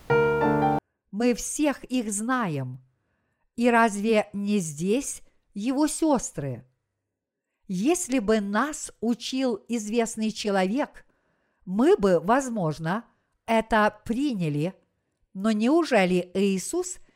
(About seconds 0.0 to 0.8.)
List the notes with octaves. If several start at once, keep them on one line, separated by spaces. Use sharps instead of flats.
D2 A#4
D3 A3 D4 A5
G5